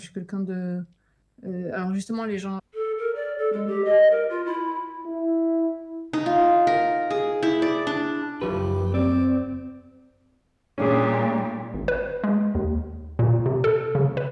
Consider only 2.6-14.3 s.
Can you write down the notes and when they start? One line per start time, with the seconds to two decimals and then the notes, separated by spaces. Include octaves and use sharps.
2.74 A4
2.98 A#4
3.15 D5
3.38 A4
3.53 G#3
3.67 G4
3.84 D#5
4.10 A#4
4.29 F4
4.45 E4
5.06 E4
6.13 D#4
6.26 F4
6.67 A#4
7.11 G#4
7.43 E4
7.62 D5
7.87 D4
8.42 F#1 F3 G4 B4
8.94 C4 D5
10.78 A#2 G3 C#4 D4 G#4
11.74 G#1
11.88 B4
12.24 G#3
12.55 D#2
13.19 A#2
13.46 C3
13.64 A4
13.95 C#3
14.17 B4